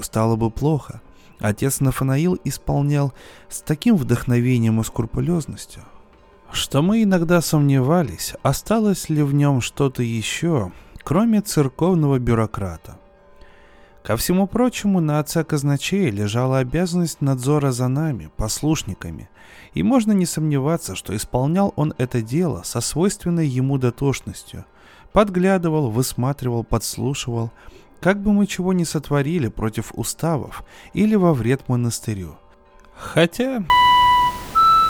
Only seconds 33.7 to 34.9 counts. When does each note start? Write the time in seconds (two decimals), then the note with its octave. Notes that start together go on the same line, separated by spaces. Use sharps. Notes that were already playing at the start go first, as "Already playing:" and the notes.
Already playing: B5
34.55 E6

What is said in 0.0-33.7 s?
стало бы плохо, отец Нафанаил исполнял с таким вдохновением и скрупулезностью, что мы иногда сомневались, осталось ли в нем что-то еще, кроме церковного бюрократа. Ко всему прочему, на отца казначея лежала обязанность надзора за нами, послушниками, и можно не сомневаться, что исполнял он это дело со свойственной ему дотошностью. Подглядывал, высматривал, подслушивал, как бы мы чего не сотворили против уставов или во вред монастырю. Хотя,